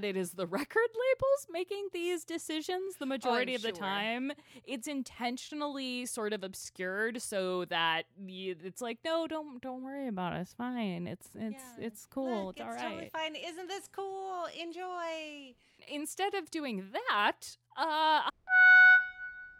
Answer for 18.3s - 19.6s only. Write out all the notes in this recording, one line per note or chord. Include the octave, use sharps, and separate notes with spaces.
F#5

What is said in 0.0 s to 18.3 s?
it is the record labels making these decisions the majority of the time. It's intentionally sort of obscured so that you, it's like, no, don't don't worry about it. It's fine. It's it's Yeah. it's cool. Look, it's all right. totally fine. Isn't this cool? Enjoy. Instead of doing that, uh,